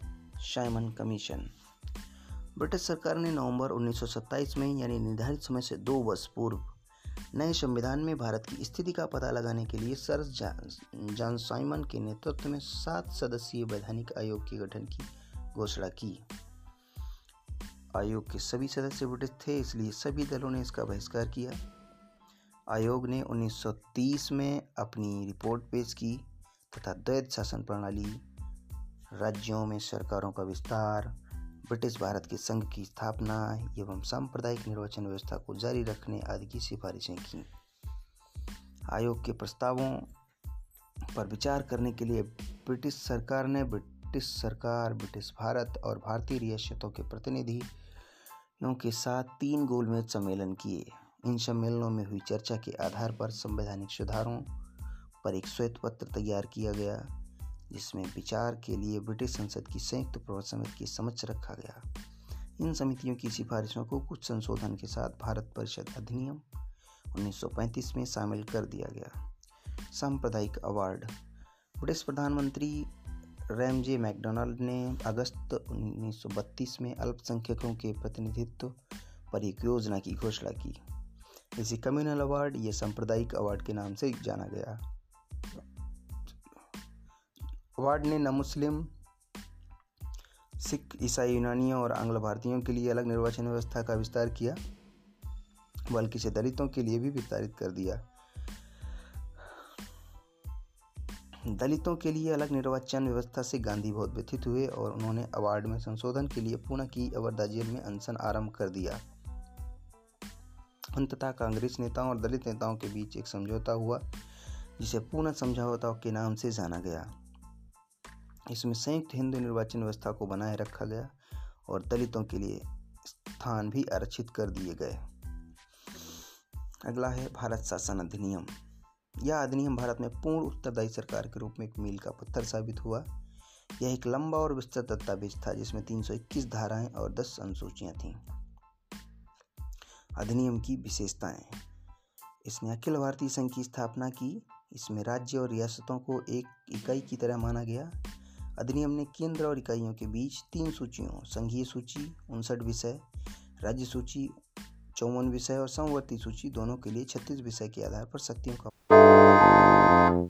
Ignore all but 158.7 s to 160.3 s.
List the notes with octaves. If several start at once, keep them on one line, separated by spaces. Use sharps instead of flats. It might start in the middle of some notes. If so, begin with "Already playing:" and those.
G2 D#4 F4 G#4 A4 E5
G1 A5
F2